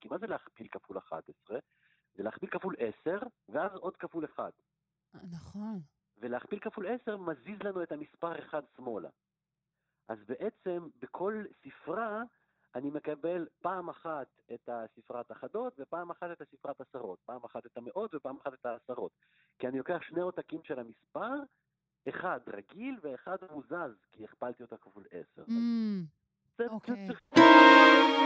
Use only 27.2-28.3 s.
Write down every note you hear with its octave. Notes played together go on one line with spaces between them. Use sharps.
C#4 D#4 E4 A#4 C5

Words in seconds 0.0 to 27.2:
כי מה זה להכפיל כפול 11? זה להכפיל כפול 10, ואז עוד כפול 1. אה, נכון. ולהכפיל כפול 10 מזיז לנו את המספר 1 שמאלה. אז בעצם בכל ספרה אני מקבל פעם אחת את הספרת אחדות ופעם אחת את הספרת עשרות, פעם אחת את המאות ופעם אחת את העשרות. כי אני לוקח שני עותקים של המספר, אחד רגיל ואחד מוזז, כי הכפלתי אותה כפול 10. Mm, זה, אוקיי. זה צריך